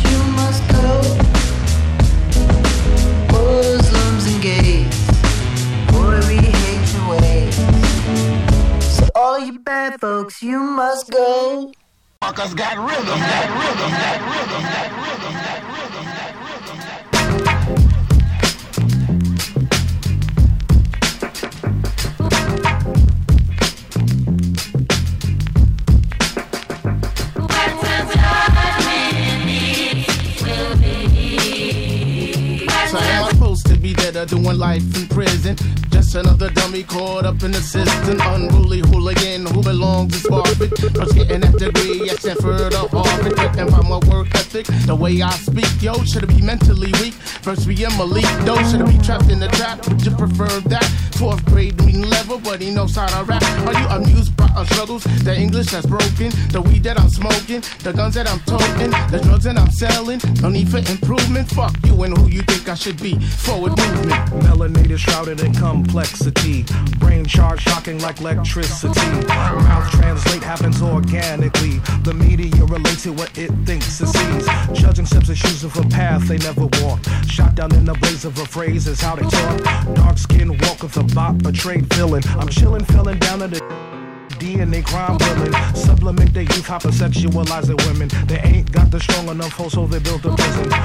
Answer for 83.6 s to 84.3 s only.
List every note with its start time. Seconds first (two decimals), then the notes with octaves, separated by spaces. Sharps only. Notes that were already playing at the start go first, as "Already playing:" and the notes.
Already playing: B2 A#4 C5
83.70 E3
83.92 C3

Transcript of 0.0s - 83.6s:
you must go. Muslims and gays, boy, we hate your ways. So all of you bad folks, you must go motherfuckers got rhythm, got rhythm, got rhythm, got rhythm, got rhythm. doing life in prison. Another dummy caught up in the system. Unruly hooligan who belongs in Harvard. First getting that degree at Stanford or Harvard. Written by my work ethic, the way I speak. Yo, should I be mentally weak? First be a Malik, though. Should I be trapped in the trap? Would you prefer that? Fourth grade reading level, but he knows how to rap. Are you amused by our struggles? The English that's broken, the weed that I'm smoking, the guns that I'm toting, the drugs that I'm selling. No need for improvement. Fuck you and who you think I should be. Forward movement. Melanated, shrouded in complexity. Brain charge shocking like electricity. Mouth translate happens organically. The media relates to what it thinks it sees. Judging steps and choosing for path they never walk. Shot down in the blaze of a phrase is how they talk. Dark skin walk with a bop, trade villain. I'm chilling, feeling down to the